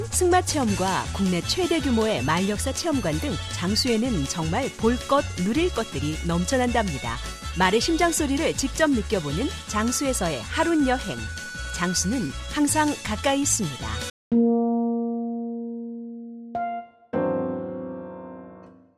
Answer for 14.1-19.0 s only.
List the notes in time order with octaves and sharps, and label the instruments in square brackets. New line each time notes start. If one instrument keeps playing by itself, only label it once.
[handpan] A#3
F5
[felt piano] G#1 E2 F#3 C4 D4 C5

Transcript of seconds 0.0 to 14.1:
승마 체험과 국내 최대 규모의 말역사 체험관 등 장수에는 정말 볼 것, 누릴 것들이 넘쳐난답니다. 말의 심장 소리를 직접 느껴보는 장수에서의 하룬 여행. 장수는 항상 가까이 있습니다.